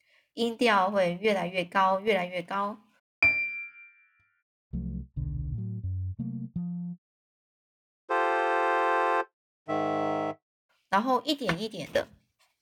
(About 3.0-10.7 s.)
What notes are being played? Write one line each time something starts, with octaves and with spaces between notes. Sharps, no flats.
D7
C2 F3 F#3 A3
D#1 B1 D3
A2 F#3
F#2
C3 F#3 A3 A#3
F3
F4 G4 A4 C5
G#2 D#3 E5